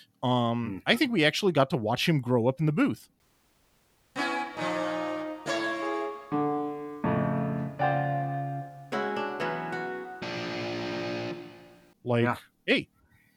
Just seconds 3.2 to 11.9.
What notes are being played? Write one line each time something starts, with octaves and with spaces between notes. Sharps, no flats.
B3 C#4 E4
A#2 F3 D#4
A2 A#3 E4 C#5
G#4
D3
F2 A2 C#3 F3 A3
C#3 F4 C5 D5 F#5 G5
G#3 C#4 E4 F#4
D4
E3 F#3 B3 C#4
F#4
F3 D4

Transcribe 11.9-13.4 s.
Like, yeah. hey,